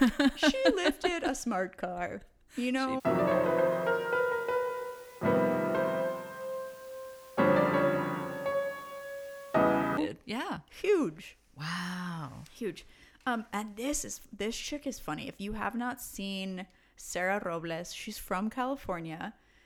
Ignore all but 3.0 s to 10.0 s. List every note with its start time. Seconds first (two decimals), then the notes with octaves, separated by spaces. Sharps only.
3.05 F2 C3 D#3 F#3 E5
3.19 D5
3.27 C#5
3.31 C5
3.46 B4
3.58 C5
3.87 A#4
4.13 B4
4.32 A#4
4.48 B4
5.21 F2 C3 D#3 G3 B3
5.75 C5
7.37 F#1 F2 D3 G3 C4 C#5
7.56 D5
7.74 C#5
8.46 C#5
9.54 E2 C#3 E3 G3 D#5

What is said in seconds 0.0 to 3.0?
She lifted a smart car. You know?